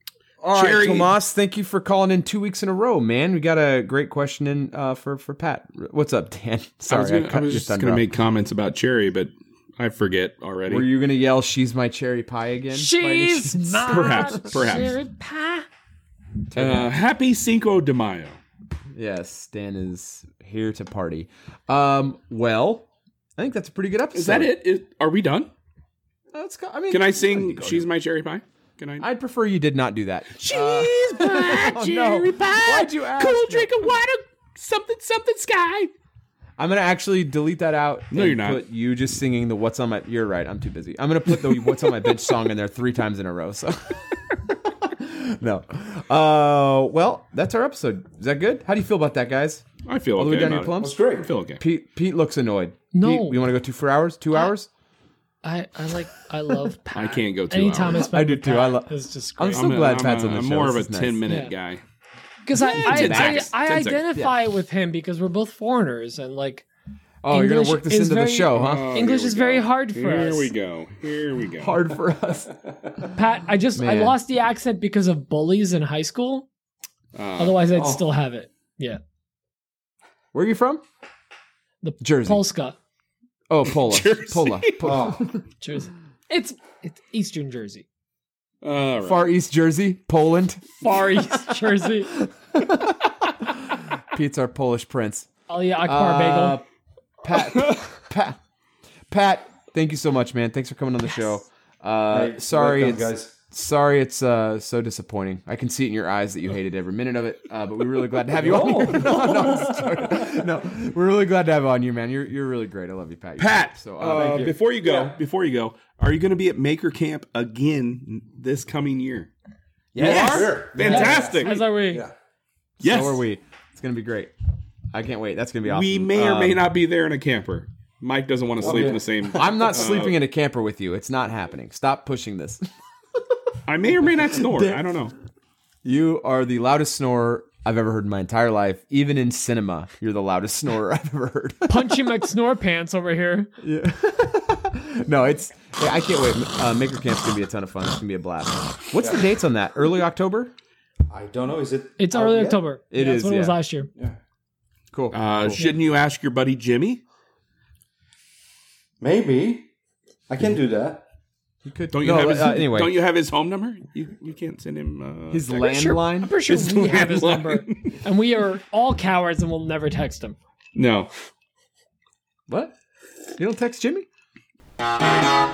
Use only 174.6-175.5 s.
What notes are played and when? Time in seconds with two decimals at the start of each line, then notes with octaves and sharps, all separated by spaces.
174.79 A#2
175.00 D#2 A#2 C#3
175.21 C#3 B3 E4